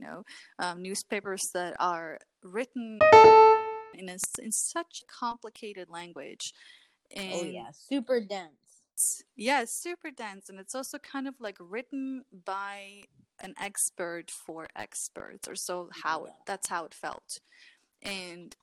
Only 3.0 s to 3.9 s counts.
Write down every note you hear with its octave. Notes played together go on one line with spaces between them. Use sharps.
D#5
A4
A4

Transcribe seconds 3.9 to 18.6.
in a, in such complicated language and Oh yeah, super dense. yeah, super dense, and it's also kind of like written by an expert for experts, or so how it, Yeah. that's how it felt, and